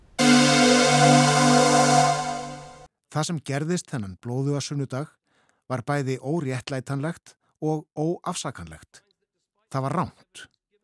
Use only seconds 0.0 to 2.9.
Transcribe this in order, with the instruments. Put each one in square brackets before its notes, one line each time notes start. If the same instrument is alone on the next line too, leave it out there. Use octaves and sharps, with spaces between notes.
[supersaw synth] D3 B3 C5 F5 F#5